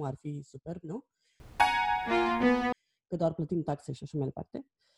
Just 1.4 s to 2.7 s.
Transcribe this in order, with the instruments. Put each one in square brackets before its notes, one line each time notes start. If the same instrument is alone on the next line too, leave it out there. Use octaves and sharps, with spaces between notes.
[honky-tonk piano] F#5 G#5 A#5
[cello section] A#3 F4
B3